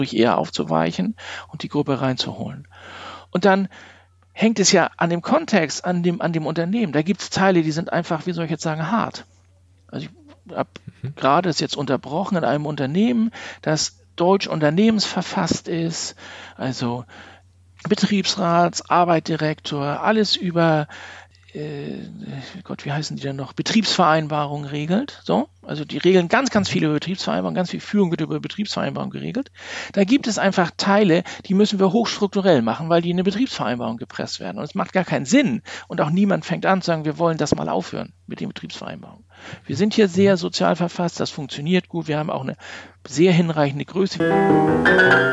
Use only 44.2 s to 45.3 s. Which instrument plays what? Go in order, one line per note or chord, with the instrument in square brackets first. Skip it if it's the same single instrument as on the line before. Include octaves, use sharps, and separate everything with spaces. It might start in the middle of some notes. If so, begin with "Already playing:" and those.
Already playing: [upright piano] E3 G#6
G3
D#3
E2
F#3 G6 A6
F#6 G#6
C3
F6 G6